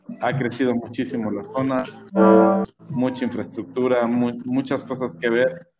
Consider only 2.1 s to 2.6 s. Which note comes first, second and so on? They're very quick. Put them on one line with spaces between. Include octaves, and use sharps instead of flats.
G3 A2 A#3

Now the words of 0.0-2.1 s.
Ha crecido muchísimo la zona,